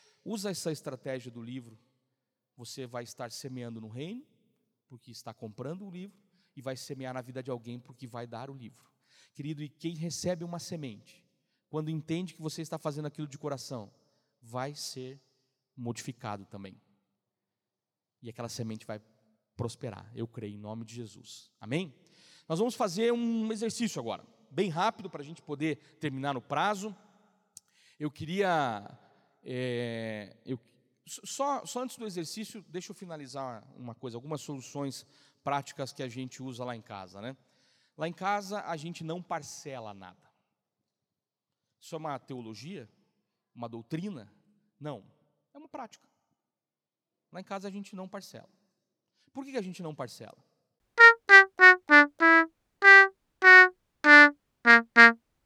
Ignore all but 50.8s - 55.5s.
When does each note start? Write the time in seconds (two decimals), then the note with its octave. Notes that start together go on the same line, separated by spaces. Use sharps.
50.99 A#4
51.30 G4
51.61 F#4
51.91 D4
52.21 E4
52.83 G4
53.44 F#4
54.06 D4
54.66 A#3
54.97 A#3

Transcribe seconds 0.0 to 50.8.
Usa essa estratégia do livro. Você vai estar semeando no reino, porque está comprando o livro, e vai semear na vida de alguém, porque vai dar o livro. Querido, e quem recebe uma semente, quando entende que você está fazendo aquilo de coração, vai ser modificado também. E aquela semente vai prosperar, eu creio, em nome de Jesus. Amém? Nós vamos fazer um exercício agora, bem rápido, para a gente poder terminar no prazo. Eu queria. É, eu, só, só antes do exercício, deixa eu finalizar uma coisa, algumas soluções práticas que a gente usa lá em casa. Né? Lá em casa, a gente não parcela nada. Isso é uma teologia? Uma doutrina? Não, é uma prática. Lá em casa a gente não parcela. Por que a gente não parcela?